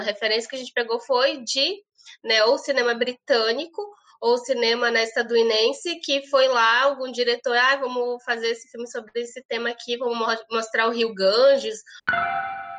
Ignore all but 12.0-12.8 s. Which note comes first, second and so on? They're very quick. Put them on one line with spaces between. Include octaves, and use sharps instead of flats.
F#6 F5 E6 G5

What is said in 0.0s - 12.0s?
A referência que a gente pegou foi de né, ou cinema britânico ou cinema né, estadunidense, que foi lá algum diretor, ah, vamos fazer esse filme sobre esse tema aqui, vamos mostrar o Rio Ganges,